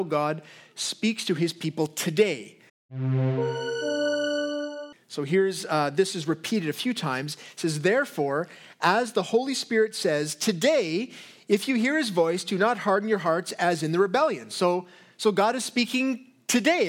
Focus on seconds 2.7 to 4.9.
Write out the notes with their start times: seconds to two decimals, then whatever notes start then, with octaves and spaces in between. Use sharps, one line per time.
2.89 C3
3.38 A#4 F#6
3.83 D4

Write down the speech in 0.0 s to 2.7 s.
God speaks to his people today